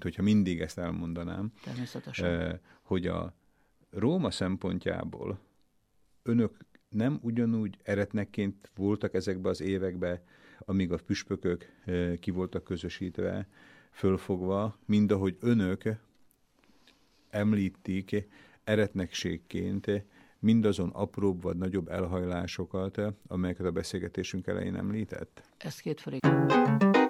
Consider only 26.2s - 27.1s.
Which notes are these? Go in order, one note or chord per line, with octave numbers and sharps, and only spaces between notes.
D#2 C#3 E3
B3 G4 G#4 C5
C#3 A3
G3
C4 D#4 F#4 G#4 A#4 B4